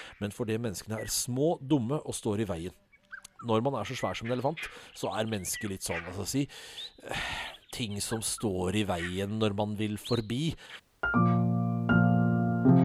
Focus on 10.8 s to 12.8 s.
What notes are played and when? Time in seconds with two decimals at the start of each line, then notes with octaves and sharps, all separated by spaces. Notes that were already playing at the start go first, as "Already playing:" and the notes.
11.03 F6
11.14 A#2 F3 D6
11.89 A#2 F3 F6
12.65 C3 F3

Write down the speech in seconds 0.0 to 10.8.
men fordi menneskene er små, dumme og står i veien. Når man er så svær som en elefant, så er mennesket litt sånn, altså si eh, Ting som står i veien når man vil forbi.